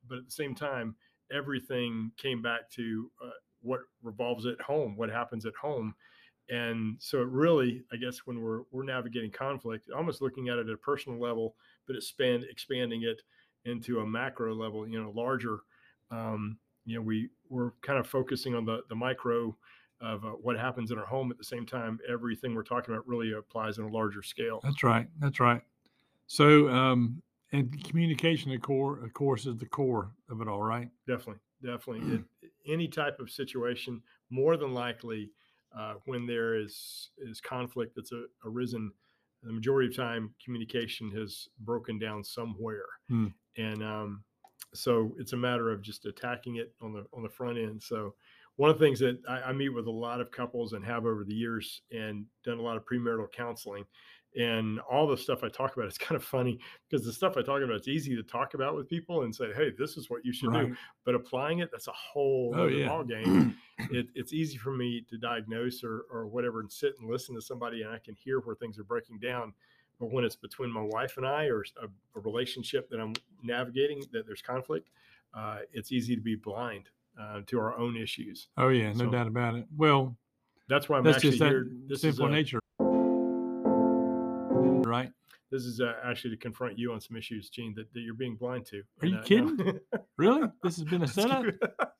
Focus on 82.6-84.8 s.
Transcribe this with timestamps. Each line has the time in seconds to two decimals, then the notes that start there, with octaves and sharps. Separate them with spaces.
82.79 F3 A3 C4 F4
83.65 F3 A3 C4 F4
84.50 C#3 F#3 C4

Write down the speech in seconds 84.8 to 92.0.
right? this is uh, actually to confront you on some issues gene that, that you're being blind to Are you uh, no. kidding? Really? This has been a setup.